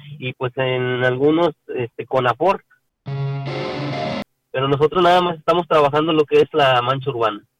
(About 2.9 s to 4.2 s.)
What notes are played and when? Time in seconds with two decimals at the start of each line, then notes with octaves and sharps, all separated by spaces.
3.07 C#3
3.47 D4 F4 F#4 G#4 A4 C5
3.76 C#3 D4
3.92 A2 G4 A#4 D#5 F5
4.05 E2 G#3 B3 C#5 A#5